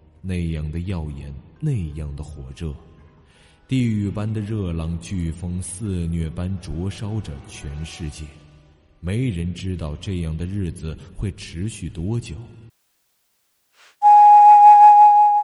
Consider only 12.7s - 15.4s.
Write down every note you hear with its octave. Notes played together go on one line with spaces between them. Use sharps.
G#5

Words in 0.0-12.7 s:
那样的耀眼，那样的火热。地狱般的热浪、飓风肆虐般灼烧着全世界，没人知道这样的日子会持续多久，